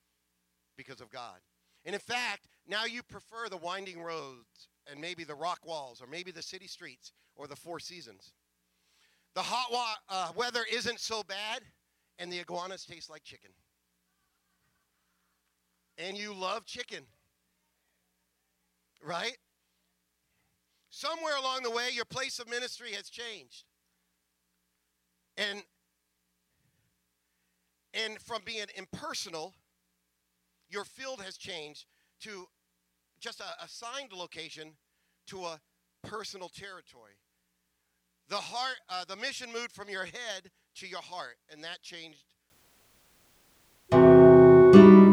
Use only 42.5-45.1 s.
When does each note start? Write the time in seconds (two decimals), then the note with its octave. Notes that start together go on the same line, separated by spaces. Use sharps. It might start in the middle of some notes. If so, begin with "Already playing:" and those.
43.92 E2 C3 F#4
44.73 G3 D#4 E4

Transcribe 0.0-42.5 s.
because of God. And in fact, now you prefer the winding roads and maybe the rock walls or maybe the city streets or the four seasons. The hot wa- uh, weather isn't so bad, and the iguanas taste like chicken and you love chicken. Right? Somewhere along the way, your place of ministry has changed. And, and from being impersonal, your field has changed to just a assigned location to a personal territory. The heart, uh, the mission moved from your head to your heart, and that changed.